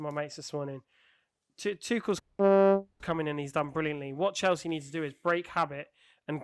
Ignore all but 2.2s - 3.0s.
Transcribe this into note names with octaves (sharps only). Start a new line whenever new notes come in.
G3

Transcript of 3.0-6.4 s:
coming in, he's done brilliantly. What Chelsea needs to do is break habit and